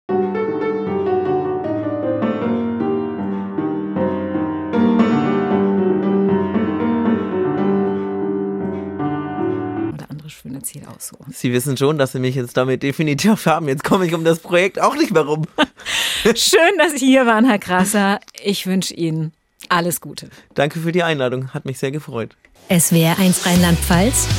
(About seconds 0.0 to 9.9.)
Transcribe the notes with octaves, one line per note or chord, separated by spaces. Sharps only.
G2 F#4
A4
D#3
A4
F#2 G4
F#4
D3 F#4
F#4
A2 D#4
D4
A2 C4
A3
F#2 A#3
D#3 G4
G2
D#3
F#2 C4
D#3
G2 A#3
A3
D3
G3
G2 G3
F#3
D#3
G3
F#2
A3
D#3
A#3
G2 A3
F#3
D3
G3
G2
D#3
F#2
D3
A2 F#3
A2